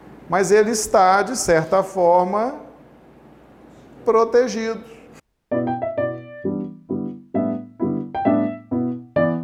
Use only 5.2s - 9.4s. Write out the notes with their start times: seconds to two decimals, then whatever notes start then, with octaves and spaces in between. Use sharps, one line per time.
5.51 B2 B3 E4 D5
5.67 G5
5.82 E5
5.97 B2 B3 E4 D5
6.44 E3 G3 B3 D4
6.89 D3 G3 B3 E4
7.34 A2 G3 B3 D4 E5
7.80 D3 G3 B3 E4
8.15 G5
8.25 A2 G3 B3 D4 E5
8.71 B2 B3 E4
9.16 E3 B3 E4 D5